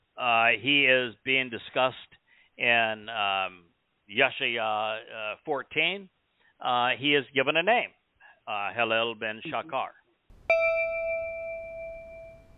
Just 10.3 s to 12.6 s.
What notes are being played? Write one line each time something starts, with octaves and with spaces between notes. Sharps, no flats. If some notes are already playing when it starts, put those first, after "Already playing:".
E5 D7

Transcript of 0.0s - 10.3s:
uh, he is being discussed in um, Yeshaya uh, 14, uh, he is given a name, uh, Helel ben Shakar.